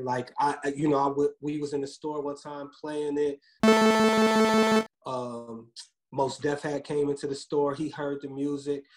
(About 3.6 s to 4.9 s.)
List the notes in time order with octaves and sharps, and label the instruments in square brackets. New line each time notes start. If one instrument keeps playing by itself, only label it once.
[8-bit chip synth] A3 A4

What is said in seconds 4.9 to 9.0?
Um, Mos Def had came into the store. He heard the music.